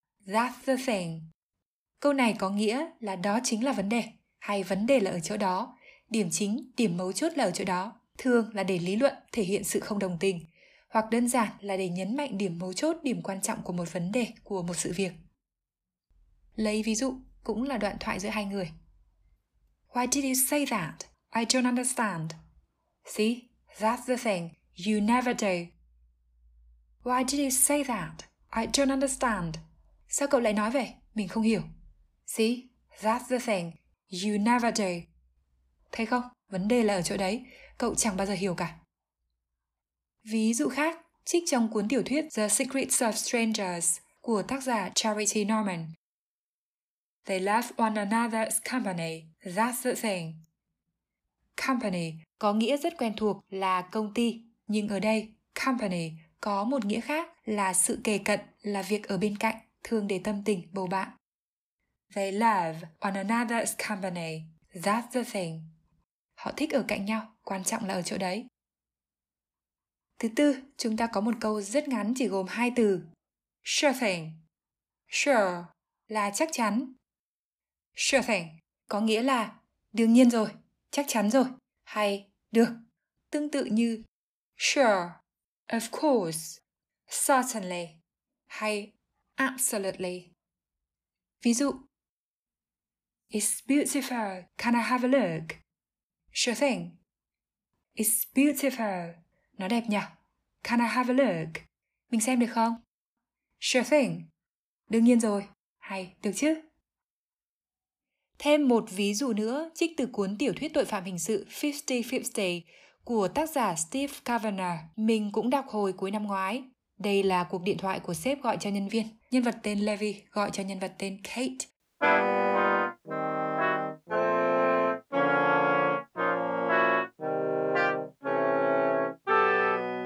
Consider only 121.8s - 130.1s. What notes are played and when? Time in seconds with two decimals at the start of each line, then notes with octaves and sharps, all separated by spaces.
122.02 A#2 G3 B3 D4 E4
122.54 D#4 F4
123.06 D#3 G3 C4
123.58 E4 F#4
124.10 A#2 F3 A3 C4
125.13 D3 F3 A#3 C#4
126.16 A#2 F3 A#3 C#4 D#4 F4
126.69 E4 F#4
127.21 C3 D#3 G3
127.72 F4 G4
128.24 C3 E3 A3 C#4
129.28 B2 F#3 B3 G4 A4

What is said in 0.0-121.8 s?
that's the thing. Câu này có nghĩa là đó chính là vấn đề, hay vấn đề là ở chỗ đó, điểm chính, điểm mấu chốt là ở chỗ đó, thường là để lý luận thể hiện sự không đồng tình, hoặc đơn giản là để nhấn mạnh điểm mấu chốt, điểm quan trọng của một vấn đề, của một sự việc. Lấy ví dụ, cũng là đoạn thoại giữa hai người. Why did you say that? I don't understand. See, that's the thing. You never do. Why did you say that? I don't understand. Sao cậu lại nói vậy? Mình không hiểu. See, that's the thing. You never do. Thấy không? Vấn đề là ở chỗ đấy. Cậu chẳng bao giờ hiểu cả. Ví dụ khác, trích trong cuốn tiểu thuyết The Secrets of Strangers của tác giả Charity Norman. They love one another's company. That's the thing. Company có nghĩa rất quen thuộc là công ty, nhưng ở đây company có một nghĩa khác là sự kề cận, là việc ở bên cạnh, thường để tâm tình bầu bạn. They love one another's company. That's the thing. Họ thích ở cạnh nhau, quan trọng là ở chỗ đấy. Thứ tư, chúng ta có một câu rất ngắn chỉ gồm hai từ. Sure thing. Sure là chắc chắn. Sure thing có nghĩa là đương nhiên rồi, chắc chắn rồi, hay được, tương tự như sure, of course, certainly hay absolutely. Ví dụ, It's beautiful. Can I have a look? Sure thing. It's beautiful. Nó đẹp nhỉ? Can I have a look? Mình xem được không? Sure thing. Đương nhiên rồi. Hay, được chứ? Thêm một ví dụ nữa trích từ cuốn tiểu thuyết tội phạm hình sự Fifty Fifty của tác giả Steve Kavanagh. Mình cũng đọc hồi cuối năm ngoái. Đây là cuộc điện thoại của sếp gọi cho nhân viên. Nhân vật tên Levi gọi cho nhân vật tên Kate.